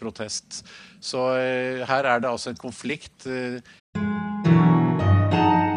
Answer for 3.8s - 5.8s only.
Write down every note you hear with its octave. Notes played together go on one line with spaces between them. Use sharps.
G#3
B2 D3 E3 F#3 A#4
G2 D#5
D#4 G#4 F#5 A5 A#5